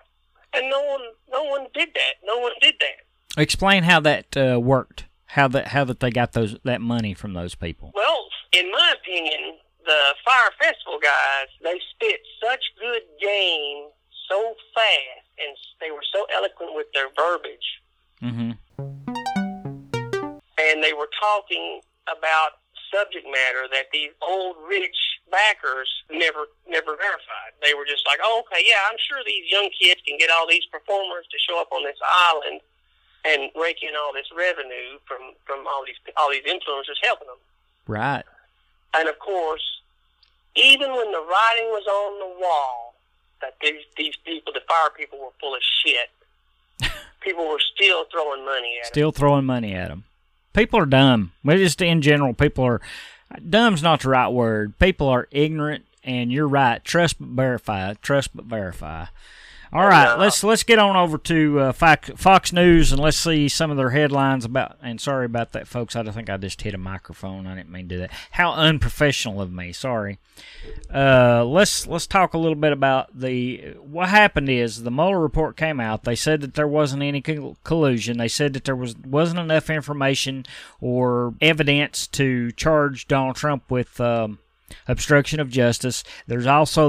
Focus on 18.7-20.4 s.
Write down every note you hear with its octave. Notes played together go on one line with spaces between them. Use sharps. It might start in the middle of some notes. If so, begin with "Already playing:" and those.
C#3
B3
A#5
G5
G3 F#5
C#3
B2 A#4
G4
D4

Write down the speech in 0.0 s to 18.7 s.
And no one, no one did that. No one did that. Explain how that uh, worked. How that how that they got those that money from those people. Well, in my opinion, the Fire Festival guys, they spit such good game so fast and they were so eloquent with their verbiage Mm-hmm.